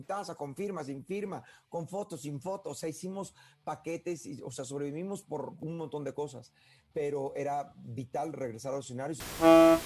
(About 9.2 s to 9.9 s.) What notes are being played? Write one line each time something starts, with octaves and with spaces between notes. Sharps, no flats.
E3